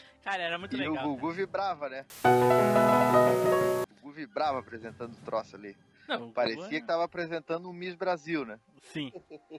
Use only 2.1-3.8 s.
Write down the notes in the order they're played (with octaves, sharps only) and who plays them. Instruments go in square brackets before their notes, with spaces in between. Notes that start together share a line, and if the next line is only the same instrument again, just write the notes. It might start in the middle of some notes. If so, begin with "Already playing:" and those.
[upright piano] B2 F#5
B2
E5
G#3
B3 E5
E5
B3
E5
B2 D#5
F#3 D#5
F#3 D#5
C#5
F#3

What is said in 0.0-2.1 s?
Cara, era muito e legal. o Gugu vibrava, né?